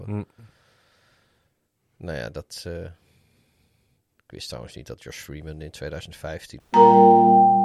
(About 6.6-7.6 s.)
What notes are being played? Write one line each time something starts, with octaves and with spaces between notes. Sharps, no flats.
A#2 G3 A#4 G5 A#5